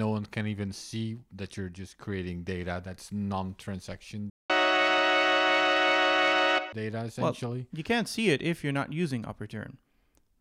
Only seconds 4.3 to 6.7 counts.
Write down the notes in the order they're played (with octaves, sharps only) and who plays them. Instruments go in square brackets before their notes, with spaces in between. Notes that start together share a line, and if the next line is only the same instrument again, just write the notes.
[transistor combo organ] D#4 F#4 C#5 E5 F#5 A#5